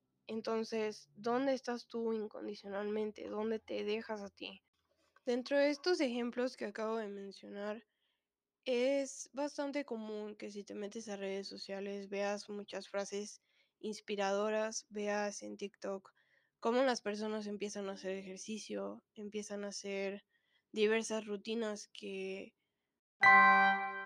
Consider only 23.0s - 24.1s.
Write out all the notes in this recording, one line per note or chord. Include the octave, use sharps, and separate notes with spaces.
G3 G5 C6 B6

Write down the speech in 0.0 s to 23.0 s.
Entonces, ¿dónde estás tú incondicionalmente? ¿Dónde te dejas a ti? Dentro de estos ejemplos que acabo de mencionar, es bastante común que si te metes a redes sociales veas muchas frases inspiradoras, veas en TikTok cómo las personas empiezan a hacer ejercicio, empiezan a hacer diversas rutinas que